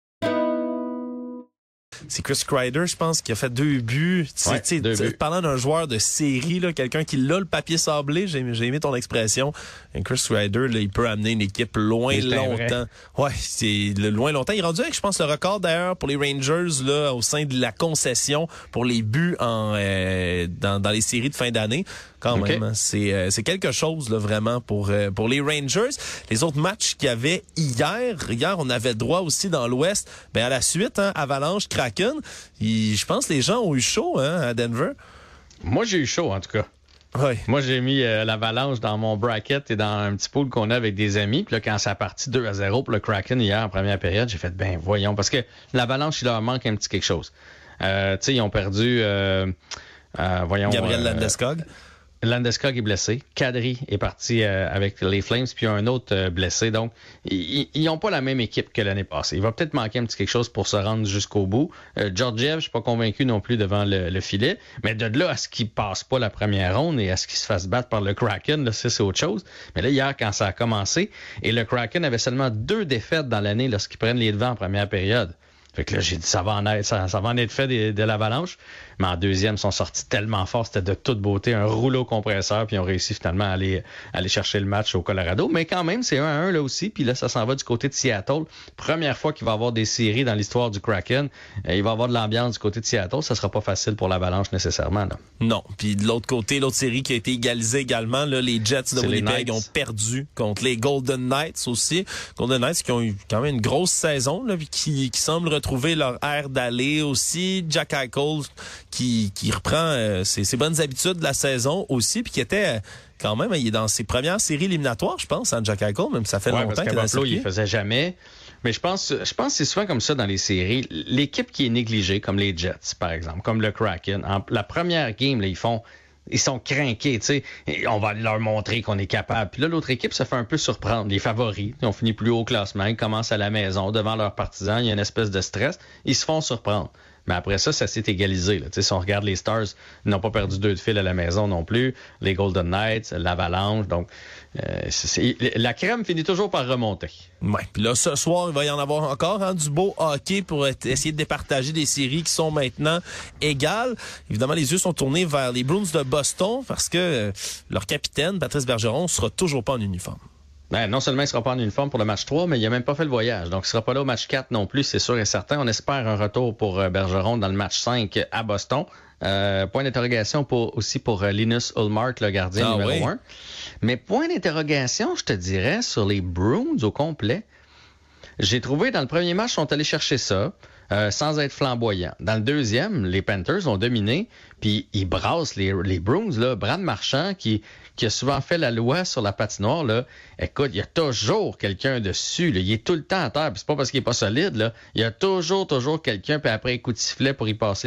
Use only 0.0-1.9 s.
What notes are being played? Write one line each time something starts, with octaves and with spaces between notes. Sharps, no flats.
B3 D#4 E4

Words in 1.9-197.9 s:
c'est Chris Kreider, je pense, qui a fait deux buts. Ouais, deux buts. Parlant d'un joueur de série, là, quelqu'un qui a le papier sablé, j'ai, j'ai aimé ton expression. Et Chris Kreider, là, il peut amener une équipe loin longtemps. Ouais, c'est le loin longtemps. Il est rendu avec, je pense, le record d'ailleurs pour les Rangers là au sein de la concession pour les buts en euh, dans, dans les séries de fin d'année. Quand même, hein. c'est euh, c'est quelque chose là vraiment pour euh, pour les Rangers. Les autres matchs qu'il y avait hier, hier on avait droit aussi dans l'Ouest. Ben à la suite, hein, Avalanche, Kraken. Je pense que les gens ont eu chaud hein, à Denver. Moi j'ai eu chaud en tout cas. Oui. Moi, j'ai mis euh, l'avalanche dans mon bracket et dans un petit pool qu'on a avec des amis. Puis là, quand ça a parti 2 à 0 pour le Kraken hier en première période, j'ai fait, ben voyons, parce que l'avalanche, il leur manque un petit quelque chose. Euh, tu sais, ils ont perdu, euh, euh voyons... Gabriel Landeskog. Landeskog est blessé. Kadri est parti euh, avec les Flames, puis un autre euh, blessé. Donc, ils n'ont pas la même équipe que l'année passée. Il va peut-être manquer un petit quelque chose pour se rendre jusqu'au bout. Euh, Georgiev, je suis pas convaincu non plus devant le, filet. Mais de là à ce qu'il passe pas la première ronde et à ce qu'il se fasse battre par le Kraken, là, c'est autre chose. Mais là, hier, quand ça a commencé, et le Kraken avait seulement deux défaites dans l'année lorsqu'ils prennent les devants en première période. Fait que là, j'ai dit, ça va en être, ça, va en être fait de, l'avalanche. Mais en deuxième, ils sont sortis tellement fort, c'était de toute beauté, un rouleau compresseur, puis ils ont réussi finalement à aller, aller chercher le match au Colorado. Mais quand même, c'est 1 à 1 là aussi, puis là, ça s'en va du côté de Seattle. Première fois qu'il va y avoir des séries dans l'histoire du Kraken. Euh, il va y avoir de l'ambiance du côté de Seattle. Ça sera pas facile pour l'avalanche nécessairement. Là. Non. Puis de l'autre côté, l'autre série qui a été égalisée également, là, les Jets de Winnipeg ont perdu contre les Golden Knights aussi. Golden Knights qui ont eu quand même une grosse saison, là, qui, qui semblent retrouver leur air d'aller aussi. Jack Eichel qui, qui reprend euh, ses, bonnes habitudes de la saison aussi, puis qui était euh, quand même, il est dans ses premières séries éliminatoires, je pense, hein, Jack Eichel, même ça fait longtemps qu'il est il faisait jamais. Mais je pense, je pense que c'est souvent comme ça dans les séries. L'équipe qui est négligée, comme les Jets, par exemple, comme le Kraken, en, la première game, là, ils font ils sont craqués, tu sais. On va leur montrer qu'on est capable. Puis là, l'autre équipe se fait un peu surprendre. Les favoris, ils ont fini plus haut au classement, ils commencent à la maison devant leurs partisans, il y a une espèce de stress. Ils se font surprendre. Mais après ça, ça s'est égalisé. Là. Si on regarde les Stars, ils n'ont pas perdu deux de fil à la maison non plus. Les Golden Knights, l'Avalanche. Donc, euh, la crème finit toujours par remonter. Ouais. Puis là, ce soir, il va y en avoir encore hein, du beau hockey pour essayer de départager des séries qui sont maintenant égales. Évidemment, les yeux sont tournés vers les Bruins de Boston parce que euh, leur capitaine, Patrice Bergeron, sera toujours pas en uniforme. Ben, non seulement il sera pas en uniforme pour le match 3, mais il a même pas fait le voyage. Donc, il sera pas là au match 4 non plus, c'est sûr et certain. On espère un retour pour euh, Bergeron dans le match 5 à Boston. Euh, point d'interrogation pour, aussi pour euh, Linus Ulmark, le gardien ah numéro 1. Mais point d'interrogation, je te dirais, sur les Bruins au complet. J'ai trouvé dans le premier match, ils sont allés chercher ça. Euh, sans être flamboyant. Dans le deuxième, les Panthers ont dominé, puis ils brassent les, les Bruins. Là. Brad Marchand, qui, qui a souvent fait la loi sur la patinoire, là, écoute, il y a toujours quelqu'un dessus. Il est tout le temps à terre. C'est pas parce qu'il est pas solide. Là. Il y a toujours, toujours quelqu'un, puis après un coup de sifflet pour y passer